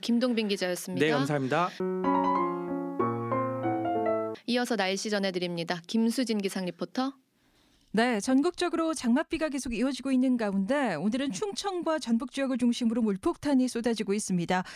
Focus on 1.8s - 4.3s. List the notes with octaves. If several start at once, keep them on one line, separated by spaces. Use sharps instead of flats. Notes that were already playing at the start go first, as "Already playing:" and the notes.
Already playing: F#3
C#4 B5
A#5
B5
F3 C6
C#4
A#2 C#6
C4 C6
A2 F#5
F5
A3
E5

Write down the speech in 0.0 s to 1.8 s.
김동빈 기자였습니다. 네, 감사합니다.